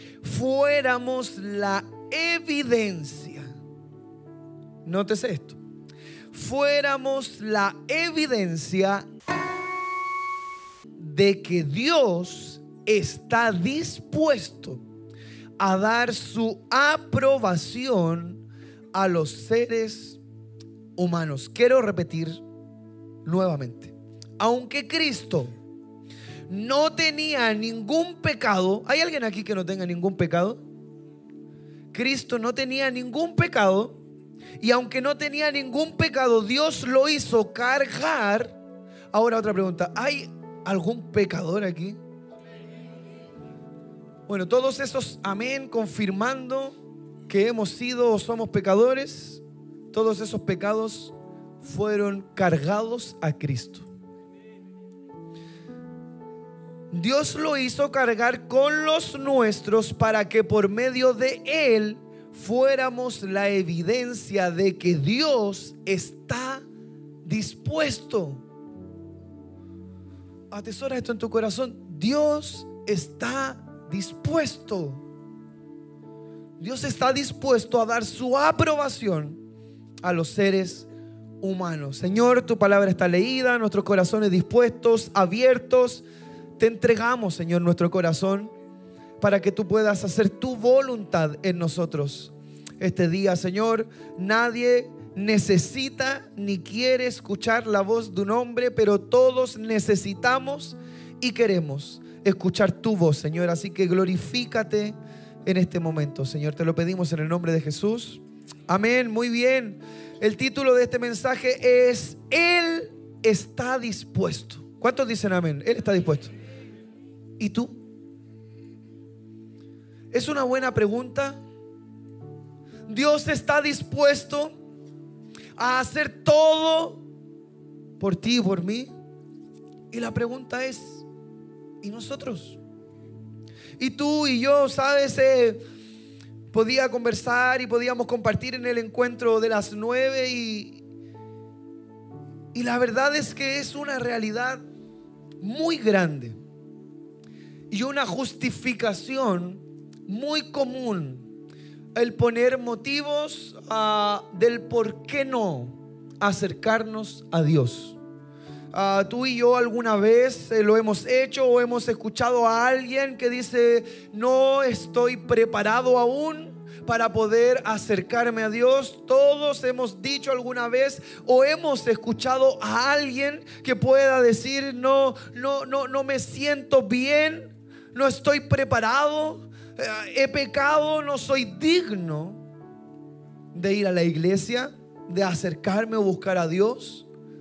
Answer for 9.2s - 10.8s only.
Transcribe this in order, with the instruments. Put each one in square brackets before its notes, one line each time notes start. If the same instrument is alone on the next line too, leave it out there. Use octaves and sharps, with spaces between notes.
[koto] F4 F#4 [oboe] C#6